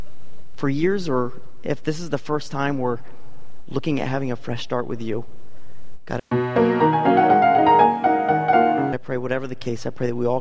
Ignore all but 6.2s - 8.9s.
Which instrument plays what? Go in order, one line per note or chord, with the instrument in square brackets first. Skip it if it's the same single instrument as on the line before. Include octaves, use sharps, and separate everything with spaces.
[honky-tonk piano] B2
F#3 A#3
[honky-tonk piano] D#3 [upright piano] A#5
[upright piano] G#5
[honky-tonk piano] F#3 A#3 C#4 [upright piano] F5
[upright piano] F#5
[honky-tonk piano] G#3 [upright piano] F#5
[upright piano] F5
[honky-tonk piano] G#4 [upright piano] F#5
[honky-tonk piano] D#4
[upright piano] A#5
[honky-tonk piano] A#3 [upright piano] G#5
[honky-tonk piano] D#4 A#4 F5 [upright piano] F#5
[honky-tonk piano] D#3 [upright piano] F#5
[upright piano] F#5
[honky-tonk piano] A#3 F4 [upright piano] F5
[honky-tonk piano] C#3